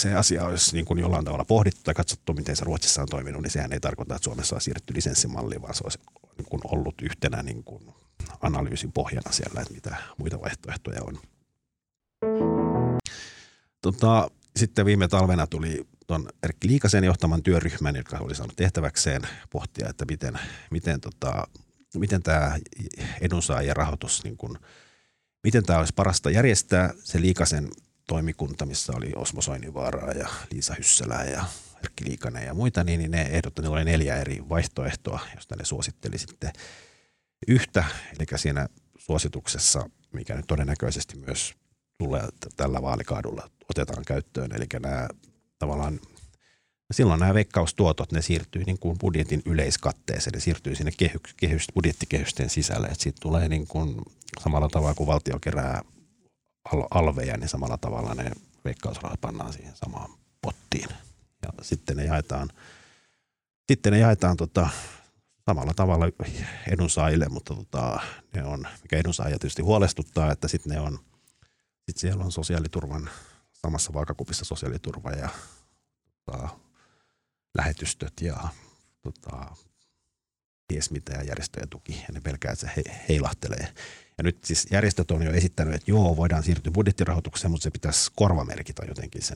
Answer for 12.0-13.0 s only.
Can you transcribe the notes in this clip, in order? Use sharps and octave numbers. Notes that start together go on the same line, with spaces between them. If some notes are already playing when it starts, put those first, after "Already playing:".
A3
E2
E2
B2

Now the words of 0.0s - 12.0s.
se asia olisi niin kuin jollain tavalla pohdittu tai katsottu, miten se Ruotsissa on toiminut, niin sehän ei tarkoita, että Suomessa on siirretty lisenssimalliin, vaan se olisi niin kuin ollut yhtenä niin kuin analyysin pohjana siellä, että mitä muita vaihtoehtoja on.